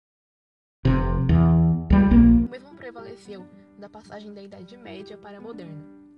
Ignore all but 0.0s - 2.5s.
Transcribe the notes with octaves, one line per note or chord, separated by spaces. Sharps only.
F1 C3
E2
C#2 G3
A#1 A#3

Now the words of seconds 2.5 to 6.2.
mesmo prevaleceu da passagem da Idade Média para a Moderna.